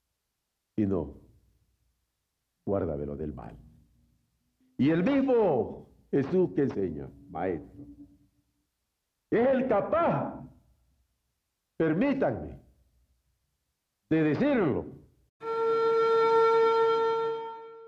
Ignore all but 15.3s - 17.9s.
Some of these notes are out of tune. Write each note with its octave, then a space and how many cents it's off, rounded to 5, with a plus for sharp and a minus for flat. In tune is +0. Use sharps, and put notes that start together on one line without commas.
A#4 -45